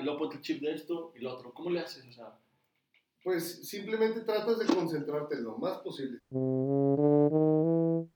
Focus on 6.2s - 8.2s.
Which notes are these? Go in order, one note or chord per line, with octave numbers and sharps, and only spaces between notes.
C3
C#3
D3
D#3
E3